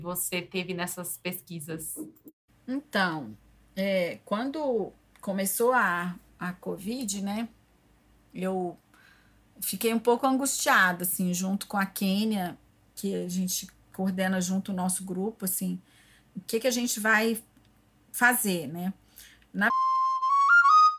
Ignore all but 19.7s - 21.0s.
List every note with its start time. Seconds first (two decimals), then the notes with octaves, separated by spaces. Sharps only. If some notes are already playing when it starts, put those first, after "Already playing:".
Already playing: C6
20.21 C6
20.30 C#6
20.49 F6
20.63 C#6
20.69 D#6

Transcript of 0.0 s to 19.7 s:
você teve nessas pesquisas? Então, é, quando começou a a Covid, né? Eu fiquei um pouco angustiada, assim, junto com a Kênia, que a gente coordena junto o nosso grupo, assim, o que, que a gente vai fazer, né? Na